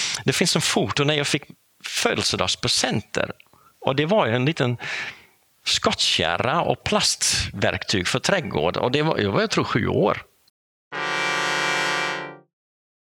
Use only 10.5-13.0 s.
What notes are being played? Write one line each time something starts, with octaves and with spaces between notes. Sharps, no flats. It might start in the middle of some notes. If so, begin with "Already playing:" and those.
D3 F3 F#3 G4 A#4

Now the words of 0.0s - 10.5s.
Det finns en foto när jag fick födelsedagspresenter. Och det var en liten skottkärra och plastverktyg för trädgård. Och det var, jag var jag tror sju år.